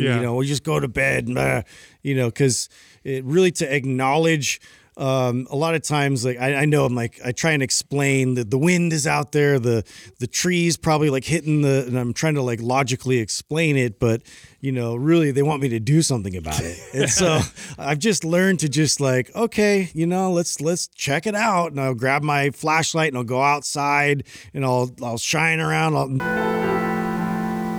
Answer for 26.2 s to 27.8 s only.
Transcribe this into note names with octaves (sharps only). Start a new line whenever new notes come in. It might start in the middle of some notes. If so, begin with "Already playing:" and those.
Already playing: A2 F3 B4
A4
A4
A2 F3 G4
A2 F3